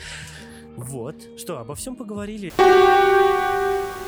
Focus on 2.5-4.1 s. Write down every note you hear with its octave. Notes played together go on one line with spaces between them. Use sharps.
F#4 G4 G5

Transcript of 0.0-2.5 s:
Вот. Что, обо всем поговорили.